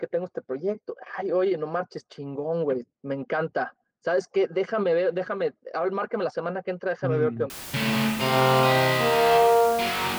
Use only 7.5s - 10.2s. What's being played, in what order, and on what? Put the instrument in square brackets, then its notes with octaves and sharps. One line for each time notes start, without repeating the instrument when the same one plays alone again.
[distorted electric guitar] C#3 A3
[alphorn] C3 [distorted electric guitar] A3 F5
[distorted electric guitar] G4 D#5
[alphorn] A#3
[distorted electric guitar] F#3 A#3